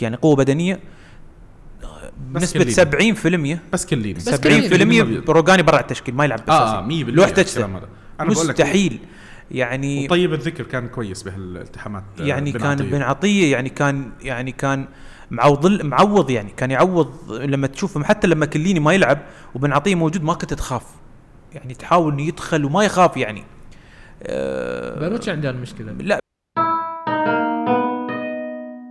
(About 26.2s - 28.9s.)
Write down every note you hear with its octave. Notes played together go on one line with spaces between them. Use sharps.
E4
D#4
A#3
B3
D#5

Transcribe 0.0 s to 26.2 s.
يعني قوة بدنية بس بنسبه كليني. 70% بس كليني بس 70% كليني. روجاني برا التشكيل ما يلعب آه اساسي 100% لو احتجته الكلام هذا. أنا بقول لك مستحيل يعني طيب الذكر كان كويس بهالالتحامات آه، يعني بن كان. بن عطيه يعني كان يعني كان معوض معوض يعني كان يعوض لما تشوف حتى لما كليني ما يلعب وبن عطية موجود ما كنت تخاف. يعني تحاول إنه يدخل وما يخاف يعني. آه، بانوتشي عنده المشكلة. لا